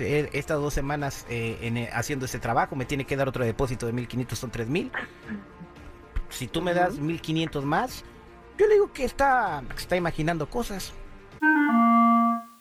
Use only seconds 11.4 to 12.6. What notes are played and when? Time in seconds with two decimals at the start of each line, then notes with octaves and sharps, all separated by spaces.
11.42 D#4
11.55 D4
11.68 A#3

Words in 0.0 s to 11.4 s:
Estado dos semanas eh, en, eh, haciendo ese trabajo, me tiene que dar otro depósito de 1.500, son 3.000. Si tú me das 1.500 más, yo le digo que está, que está imaginando cosas.